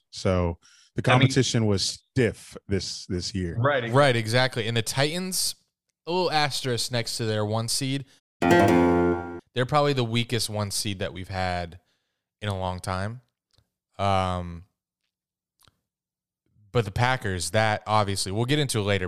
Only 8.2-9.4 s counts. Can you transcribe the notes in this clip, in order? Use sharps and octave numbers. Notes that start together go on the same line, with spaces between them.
F2
F3
G2
F2